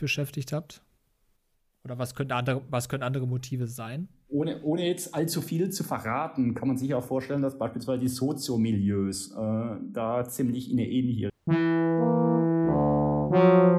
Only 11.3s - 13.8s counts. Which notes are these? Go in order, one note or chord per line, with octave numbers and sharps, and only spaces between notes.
E3
A#3
D2
F3 F#3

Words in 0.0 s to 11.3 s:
beschäftigt habt? Oder was können andere, was können andere Motive sein? Ohne, ohne jetzt allzu viel zu verraten, kann man sich auch vorstellen, dass beispielsweise die Soziomilieus äh, da ziemlich in eine ähnliche